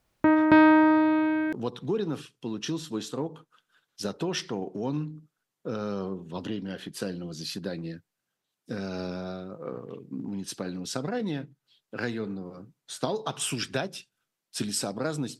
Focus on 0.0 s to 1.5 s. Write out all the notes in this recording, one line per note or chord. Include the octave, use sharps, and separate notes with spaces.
D#4
D#4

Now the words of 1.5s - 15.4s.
вот Горинов получил свой срок за то, что он э, во время официального заседания э, муниципального собрания районного стал обсуждать целесообразность